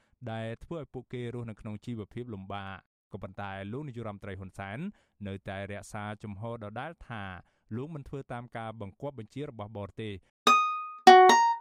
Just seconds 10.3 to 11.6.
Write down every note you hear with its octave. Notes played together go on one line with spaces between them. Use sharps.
D#6
F#4
A#5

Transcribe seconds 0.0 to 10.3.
ដែលធ្វើឲ្យពួកគេរស់នៅក្នុងជីវភាពលំបាក ក៏ប៉ុន្តែលោកនាយរដ្ឋមន្ត្រីហ៊ុនសែននៅតែរក្សាជំហរដដែលថាលោកមិនធ្វើតាមការបង្គាប់បញ្ជារបស់បរទេស